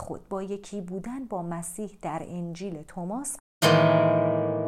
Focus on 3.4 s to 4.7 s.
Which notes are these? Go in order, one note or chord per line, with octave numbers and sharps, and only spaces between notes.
A2 D#3 E3 G#3 A#3